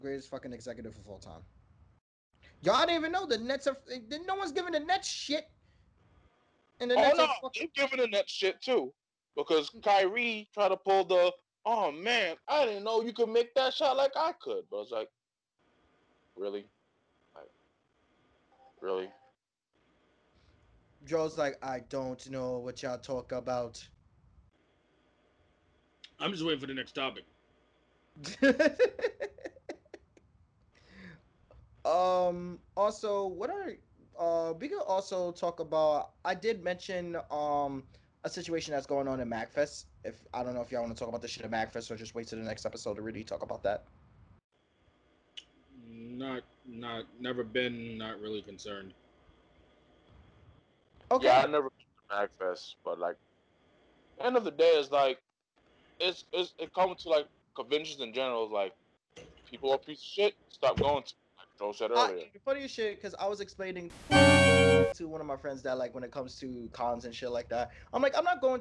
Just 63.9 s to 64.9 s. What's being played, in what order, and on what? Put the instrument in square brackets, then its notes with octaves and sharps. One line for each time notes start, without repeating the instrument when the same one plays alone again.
[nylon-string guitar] F#2 C3 [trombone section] C#4 D4 [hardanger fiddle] C#5 G5
[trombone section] A#4